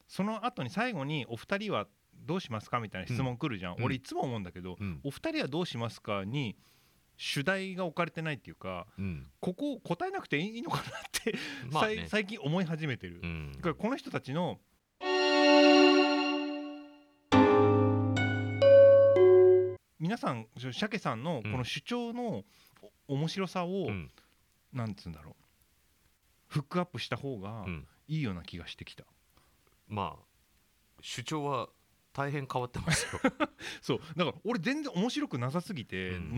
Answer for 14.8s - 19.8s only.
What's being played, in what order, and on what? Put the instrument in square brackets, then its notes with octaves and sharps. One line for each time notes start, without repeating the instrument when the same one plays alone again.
[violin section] D4 F#4 F6
[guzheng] G#2 C4 D4
F#5
[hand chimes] C#5
F#4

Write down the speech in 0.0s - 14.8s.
その後に最後に「お二人はどうしますか?」みたいな質問来るじゃん、うん。俺いつも思うんだけど、うん。お二人はどうしますか?」に主題が置かれてないっていうかうん。ここを答えなくていいのかなって、まあね。最近思い始めてる、うん。だからこの人たちの